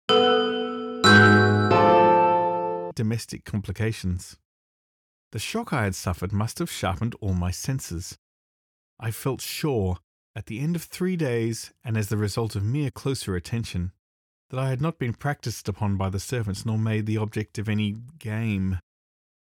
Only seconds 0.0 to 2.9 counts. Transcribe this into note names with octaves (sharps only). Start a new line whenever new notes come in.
B3 A4
G#2 F#4 B4 E6 G6
F3 A4 D5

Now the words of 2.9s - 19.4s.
domestic complications. The shock I had suffered must have sharpened all my senses. I felt sure, at the end of three days, and as the result of mere closer attention, that I had not been practised upon by the servants nor made the object of any game.